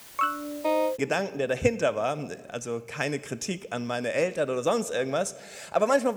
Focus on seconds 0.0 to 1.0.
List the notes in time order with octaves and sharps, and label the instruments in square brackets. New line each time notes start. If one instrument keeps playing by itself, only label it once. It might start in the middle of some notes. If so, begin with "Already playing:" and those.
[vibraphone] D4 D5 [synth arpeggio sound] C#6 E6 F#6
[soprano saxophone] D#4 [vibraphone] C5